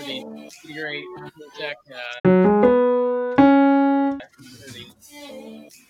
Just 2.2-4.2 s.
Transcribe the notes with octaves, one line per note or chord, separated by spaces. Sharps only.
F#3
G#3
B3
C#4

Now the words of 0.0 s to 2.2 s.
the PDRA Tech, uh,